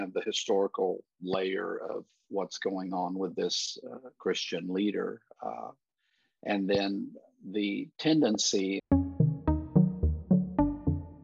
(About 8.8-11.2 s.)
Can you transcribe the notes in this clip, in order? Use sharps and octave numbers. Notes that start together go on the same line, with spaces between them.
F2 C#4
C3 D#3
D#2 D#4
D#3 F#3
D#2
D3 F#3
G1 D4
F2 D3 F3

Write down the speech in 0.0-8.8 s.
of the historical layer of what's going on with this uh, Christian leader, uh, and then the tendency